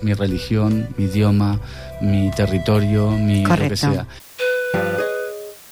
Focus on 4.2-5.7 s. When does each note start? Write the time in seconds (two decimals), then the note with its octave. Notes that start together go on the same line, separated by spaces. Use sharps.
4.39 B4
4.74 G2 F3 G3
4.98 G#4 C#5 D#5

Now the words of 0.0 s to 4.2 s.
Mi religión, mi idioma, mi territorio, mi lo que sea.